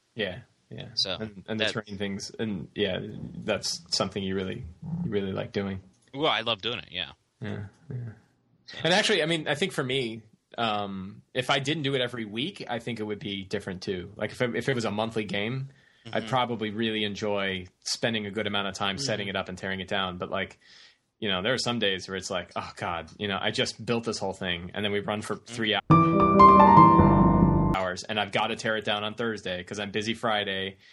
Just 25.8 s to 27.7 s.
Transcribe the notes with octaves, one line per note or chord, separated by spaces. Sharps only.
E3 D6
G3
D6
G3
C6
D6
G3 A5
A#5
E3 C6
G1
F2
G1